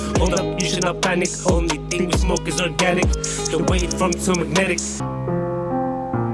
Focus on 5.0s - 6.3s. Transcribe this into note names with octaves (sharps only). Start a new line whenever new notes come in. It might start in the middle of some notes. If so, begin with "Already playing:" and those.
Already playing: C2
F3
C4
A#2